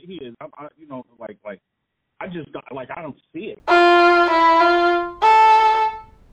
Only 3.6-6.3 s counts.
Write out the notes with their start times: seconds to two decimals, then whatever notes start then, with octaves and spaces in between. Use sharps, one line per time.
3.69 F4
4.30 E4
4.60 F4
5.22 A4